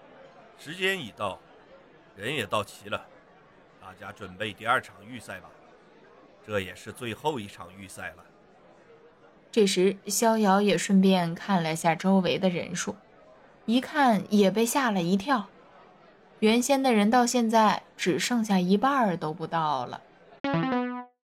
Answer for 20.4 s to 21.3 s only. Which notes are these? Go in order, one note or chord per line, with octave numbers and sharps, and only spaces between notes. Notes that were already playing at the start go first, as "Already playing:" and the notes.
C#4
E3
C4
B3